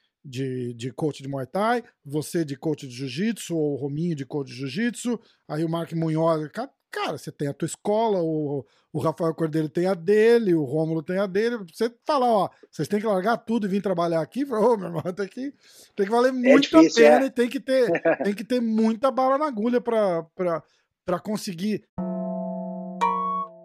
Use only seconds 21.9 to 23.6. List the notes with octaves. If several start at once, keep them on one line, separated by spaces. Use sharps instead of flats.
F3 F#3 E5
A#4 B5 C#6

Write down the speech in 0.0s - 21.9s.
de, de coach de Muay Thai, você de coach de Jiu-Jitsu, ou o Rominho de coach de Jiu-Jitsu, aí o Mark Munhoz. Cara, você tem a tua escola, o, o Rafael Cordeiro tem a dele, o Rômulo tem a dele. Você fala, ó, vocês têm que largar tudo e vir trabalhar aqui. Ô, oh, meu irmão, tem que, tem que valer é muito é difícil, a pena é. e tem que, ter, tem que ter muita bala na agulha pra, para conseguir.